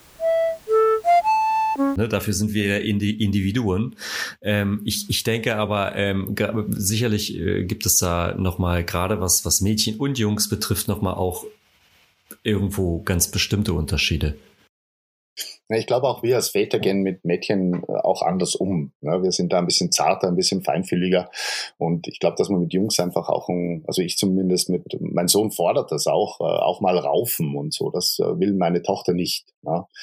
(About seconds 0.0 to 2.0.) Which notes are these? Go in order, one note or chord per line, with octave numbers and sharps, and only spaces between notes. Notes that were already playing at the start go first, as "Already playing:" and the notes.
E5
A4
F5
A5
C#4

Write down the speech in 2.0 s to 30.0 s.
Ne? Dafür sind wir ja Individuen. Ähm, ich, ich denke aber, ähm, sicherlich äh, gibt es da nochmal, gerade was, was Mädchen und Jungs betrifft, nochmal auch irgendwo ganz bestimmte Unterschiede. Ich glaube auch wir als Väter gehen mit Mädchen äh, auch anders um. Wir sind da ein bisschen zarter, ein bisschen feinfühliger. Und ich glaube, dass man mit Jungs einfach auch, ein, also ich zumindest mit, mein Sohn fordert das auch, äh, auch mal raufen und so. Das äh, will meine Tochter nicht.